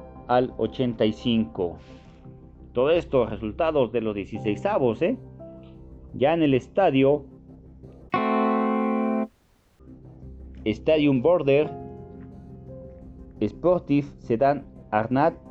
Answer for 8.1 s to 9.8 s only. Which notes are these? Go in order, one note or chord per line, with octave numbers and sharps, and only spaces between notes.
A3 C4 F#4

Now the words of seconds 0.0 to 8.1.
al 85. Todo esto resultados de los 16 avos, ¿eh? Ya en el estadio